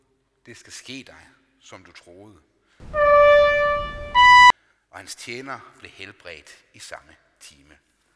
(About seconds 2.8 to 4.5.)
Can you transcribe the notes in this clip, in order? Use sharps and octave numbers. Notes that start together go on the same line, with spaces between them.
D5
B5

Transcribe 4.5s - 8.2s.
og hans tjener blev helbredt i samme time.